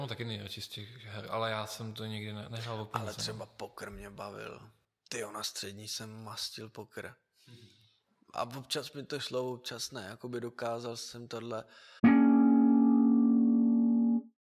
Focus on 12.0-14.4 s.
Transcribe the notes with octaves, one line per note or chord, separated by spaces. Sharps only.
A#3 C#4 D4 G#4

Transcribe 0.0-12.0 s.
mám taky nejradši z těch her, ale já jsem to nikdy ne, nehrál úplně. Ale třeba pokr mě bavil. Ty na střední jsem mastil pokr. A občas mi to šlo, občas ne. Jakoby dokázal jsem tohle.